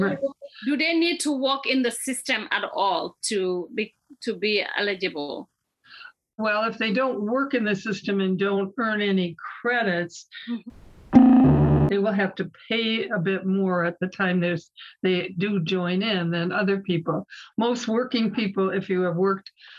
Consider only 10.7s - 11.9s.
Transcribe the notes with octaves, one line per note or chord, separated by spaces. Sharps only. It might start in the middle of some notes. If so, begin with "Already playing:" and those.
A#3 C4
D#2 D3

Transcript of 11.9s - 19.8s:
they will have to pay a bit more at the time there's they do join in than other people. Most working people, if you have worked